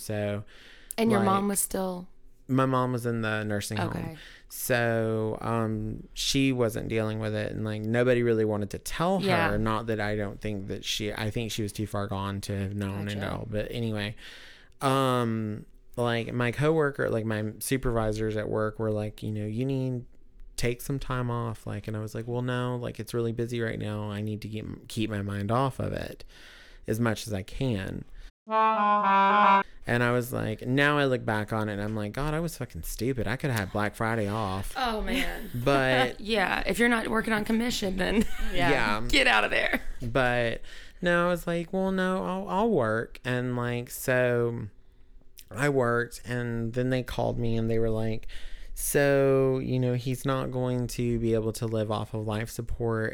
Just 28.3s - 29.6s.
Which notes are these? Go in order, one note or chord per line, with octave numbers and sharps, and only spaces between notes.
A3
G#3
G3
G#3
G3